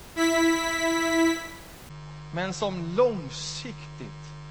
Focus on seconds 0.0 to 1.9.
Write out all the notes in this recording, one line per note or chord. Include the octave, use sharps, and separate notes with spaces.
E4 B6